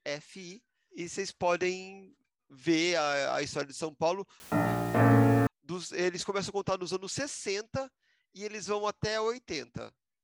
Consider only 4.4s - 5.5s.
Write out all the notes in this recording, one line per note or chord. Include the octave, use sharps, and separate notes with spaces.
A#1
A#2 A3 C#4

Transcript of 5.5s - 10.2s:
Dos, eles começam a contar nos anos 60 e eles vão até 80.